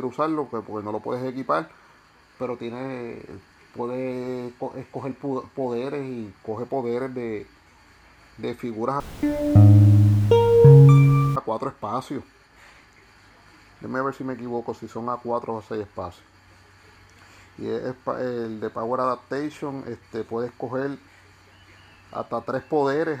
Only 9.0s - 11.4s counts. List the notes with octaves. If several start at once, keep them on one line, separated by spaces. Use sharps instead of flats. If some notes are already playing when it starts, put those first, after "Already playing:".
D4
G#2
A#4
C#3
D6